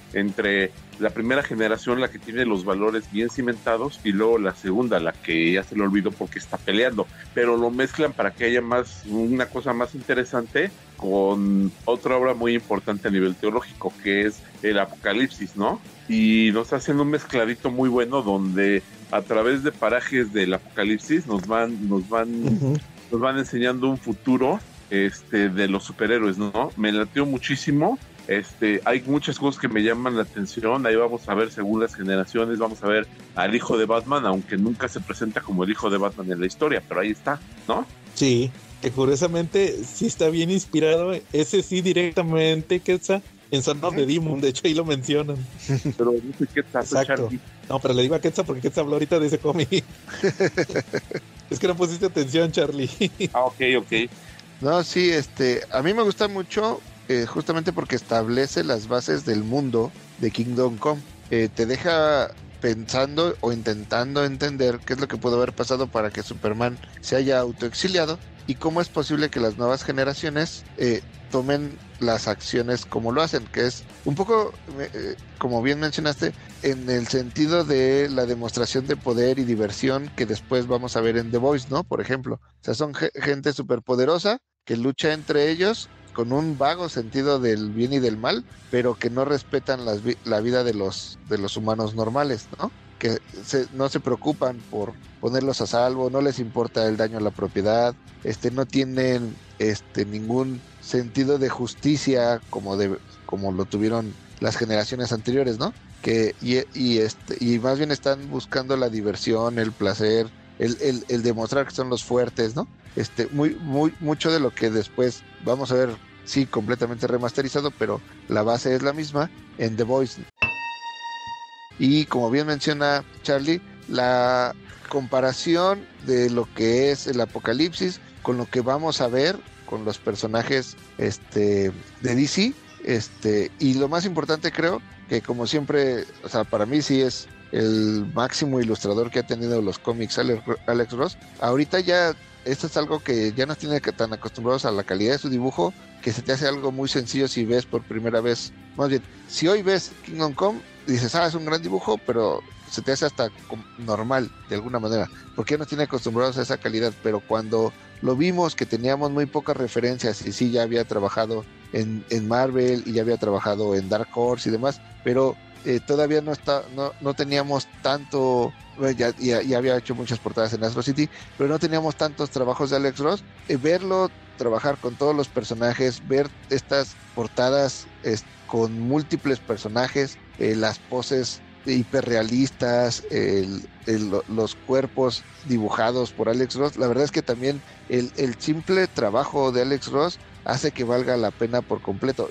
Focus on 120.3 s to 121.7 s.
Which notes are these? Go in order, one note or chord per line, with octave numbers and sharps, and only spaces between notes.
A#5 E7